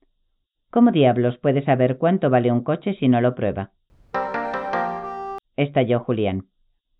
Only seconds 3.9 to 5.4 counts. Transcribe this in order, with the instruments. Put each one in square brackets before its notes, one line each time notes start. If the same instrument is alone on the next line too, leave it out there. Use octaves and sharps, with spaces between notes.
[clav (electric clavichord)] G3 C4 [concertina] A#4
[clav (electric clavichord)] A#3 D4
[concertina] G5
[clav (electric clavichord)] G3 C4
[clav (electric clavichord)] F3 A#3 [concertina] G4
[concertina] G4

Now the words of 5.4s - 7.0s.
estalló Julián.